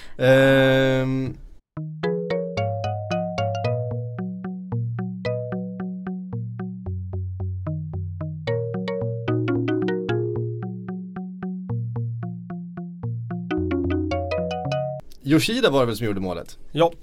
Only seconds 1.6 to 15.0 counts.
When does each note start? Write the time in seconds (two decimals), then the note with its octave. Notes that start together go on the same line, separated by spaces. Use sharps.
1.77 D#3
2.03 F3 G#4 B4
2.30 F3 A#4 C#5
2.57 G#2 C#5 F5
2.84 G#2 D#5 F#5
3.11 F3 D#5 F#5
3.38 G#2 C#5 F5
3.55 F5
3.64 A#2 B4 D#5
3.91 A#2
4.19 F#3
4.44 F#3
4.72 A#2
4.99 F#3
5.25 A#2 B4 D#5
5.52 F#3
5.80 F#3
6.07 F#3
6.33 A#2
6.59 F#3
6.86 F#2
7.13 F#2
7.40 F#2
7.67 D#3
7.94 F#2
8.21 D#3
8.47 A#2 A#4 C#5
8.74 F#3
8.88 A#4 C#5
9.01 A#2
9.28 A#2 D#4 F#4
9.48 C#4 F4
9.55 A#2
9.68 D#4 F#4
9.82 F#3
9.88 F#4 A#4
10.09 A#2 F4 G#4
10.36 A#2
10.63 F#3
10.88 F#3
11.16 F#3
11.43 F#3
11.70 A#2
11.96 A#2
12.23 F3
12.50 F3
12.77 F3
13.03 A#2
13.31 F3
13.51 D#4 F#4
13.57 F2
13.71 C#4 F4
13.84 F2
13.90 D#4 F#4
14.11 F2 C#5 F5
14.31 B4 D#5
14.38 F3
14.51 D#5 F#5
14.65 C#3
14.72 D#5 F#5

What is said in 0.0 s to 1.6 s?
Ehm,